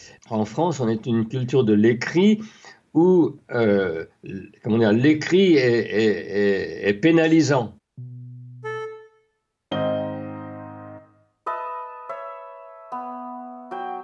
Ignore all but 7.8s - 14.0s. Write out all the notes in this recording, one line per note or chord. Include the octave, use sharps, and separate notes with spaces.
B2
A4
G#2 D#3 C4 D#4 D#5 G7
B4 D#5 E5 A5
C#5 E5
B3
F#3 G5